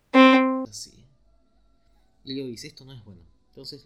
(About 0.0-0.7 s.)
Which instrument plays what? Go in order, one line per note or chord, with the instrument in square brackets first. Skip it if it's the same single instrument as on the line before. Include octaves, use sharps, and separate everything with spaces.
[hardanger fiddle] C4